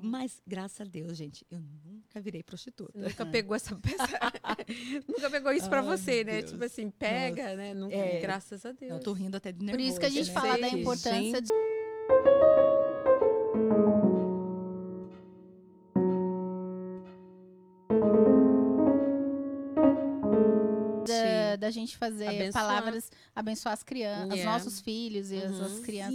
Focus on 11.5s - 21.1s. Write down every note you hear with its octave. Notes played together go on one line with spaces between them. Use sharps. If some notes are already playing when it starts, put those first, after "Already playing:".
Already playing: A4
C5
C#5
D#5
C#5
C5
A4
A3
G#3
G#3
F#3
F#3
A3
G#3
A3
C4
D#4
C#4
D#4
C#4
G#3
A3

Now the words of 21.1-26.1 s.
da, da gente fazer Abençoar. palavras, abençoar as crianças, os Yeah. nossos filhos e as Uhum. nossas crianças.